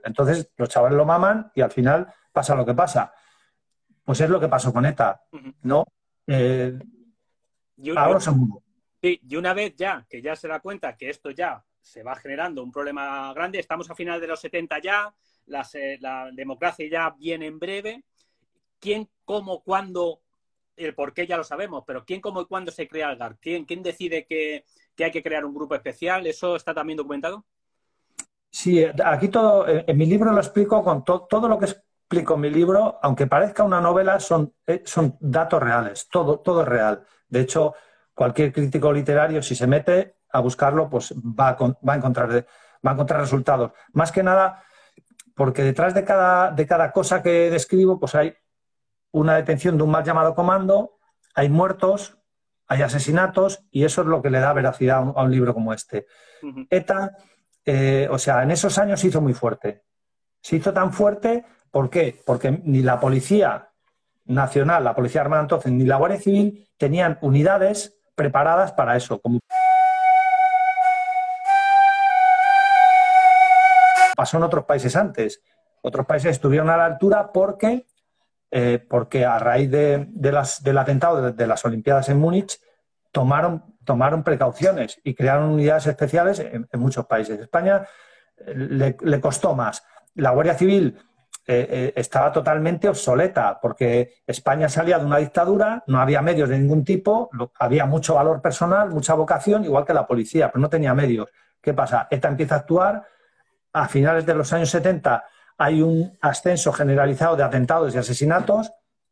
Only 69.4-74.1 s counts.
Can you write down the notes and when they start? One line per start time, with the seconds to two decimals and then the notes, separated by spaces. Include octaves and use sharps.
69.52 F#5
70.81 F#5
71.46 G5
72.10 F#5
72.43 G5
72.75 F#5
73.95 F#5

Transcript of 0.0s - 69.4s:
Entonces los chavales lo maman y al final pasa lo que pasa. Pues es lo que pasó con ETA, ¿no? Eh, ahora Sí, y una vez ya que ya se da cuenta que esto ya se va generando un problema grande, estamos a final de los 70 ya, eh, la democracia ya viene en breve. ¿Quién, cómo, cuándo, el por qué ya lo sabemos, pero quién, cómo y cuándo se crea el GAR? ¿Quién, quién decide que, hay que crear un grupo especial? ¿Eso está también documentado? Sí, aquí todo, en mi libro lo explico con todo lo que explico en mi libro, aunque parezca una novela, son, eh, son datos reales, todo, todo es real. De hecho, cualquier crítico literario, si se mete a buscarlo, pues va a, va a, encontrar, va a encontrar resultados. Más que nada, porque detrás de cada, de cada cosa que describo, pues hay una detención de un mal llamado comando, hay muertos, hay asesinatos, y eso es lo que le da veracidad a un, libro como este. ETA, eh, o sea, en esos años se hizo muy fuerte. Se hizo tan fuerte, ¿por qué? Porque ni la policía nacional, la Policía Armada entonces, ni la Guardia Civil tenían unidades preparadas para eso, como